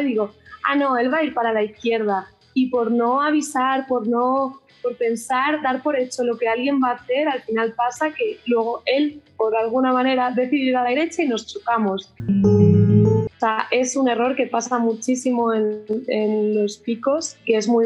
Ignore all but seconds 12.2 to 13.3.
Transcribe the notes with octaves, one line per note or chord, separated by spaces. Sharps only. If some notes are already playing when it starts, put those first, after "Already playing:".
Already playing: A#2
G3
G#2 G#4
E3 G3
A2
E3 G#3
A#2 A4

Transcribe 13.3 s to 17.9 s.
O sea, es un error que pasa muchísimo en, en, los picos, que es muy